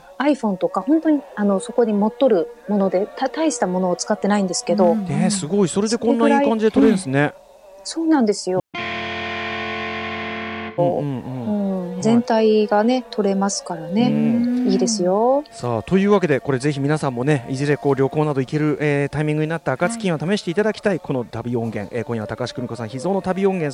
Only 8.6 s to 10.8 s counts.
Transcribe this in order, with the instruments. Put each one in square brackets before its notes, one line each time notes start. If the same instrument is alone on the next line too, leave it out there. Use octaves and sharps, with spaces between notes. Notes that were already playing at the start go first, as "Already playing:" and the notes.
[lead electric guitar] A3 F4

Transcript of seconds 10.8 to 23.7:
うんうんうん。うん。全体がね、取れますからね。うん。いいです。よ。さあというわけでこれぜひ皆さんもねいずれこう旅行など行ける、えータイミングになった暁には試していただきたいこの旅音源、えー今夜は高橋久美子さん秘蔵の旅音源。